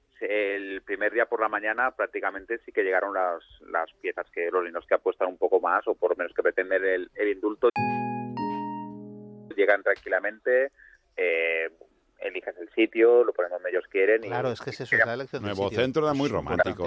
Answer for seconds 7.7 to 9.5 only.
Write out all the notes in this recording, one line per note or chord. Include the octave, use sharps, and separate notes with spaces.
B2 G#3 B3 G#5
G#3 D4 G#4 A#5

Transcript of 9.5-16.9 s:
llegan tranquilamente, eh, eliges el sitio, lo ponen donde ellos quieren. y- Claro, es que es eso, es la elección del Nuevo sitio. Centro era muy romántico.